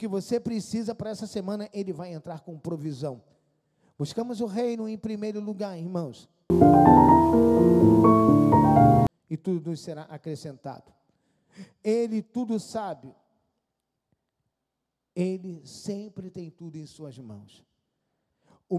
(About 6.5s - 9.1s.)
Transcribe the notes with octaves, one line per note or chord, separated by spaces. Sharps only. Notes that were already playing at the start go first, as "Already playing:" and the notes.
Already playing: E2 F3 G4
D3 F5
G5
E2 A5
A#5
E4 A#5
A#3
F3
A2
A3 C#6
D3
D2 A#5
G5
E1 F5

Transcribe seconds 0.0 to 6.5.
que você precisa para essa semana, Ele vai entrar com provisão. Buscamos o reino em primeiro lugar, irmãos,